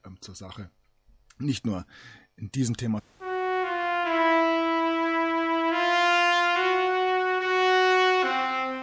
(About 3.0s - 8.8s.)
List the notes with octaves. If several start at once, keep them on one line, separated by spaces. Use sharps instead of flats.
F#4
F4
E4
F4
F#4
F#4
C4